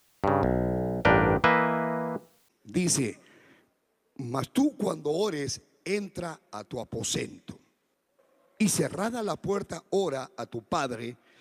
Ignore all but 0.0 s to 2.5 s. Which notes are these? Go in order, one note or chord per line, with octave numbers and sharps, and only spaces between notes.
G2 C#3
B1
A1 G2 D4 A#4 B4 G5
E3 A#3 B4 D#5 E5